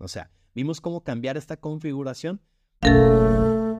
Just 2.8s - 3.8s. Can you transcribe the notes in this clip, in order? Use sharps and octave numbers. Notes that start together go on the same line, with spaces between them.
F#1 B1 A3 A4 A#4 F5